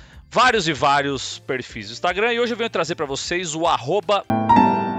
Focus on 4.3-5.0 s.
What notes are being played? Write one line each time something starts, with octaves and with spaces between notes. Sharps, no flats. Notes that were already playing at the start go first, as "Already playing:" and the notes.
Already playing: A2 G5
A#5
G3 A5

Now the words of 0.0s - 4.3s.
vários e vários perfis do Instagram e hoje eu venho trazer para vocês o arroba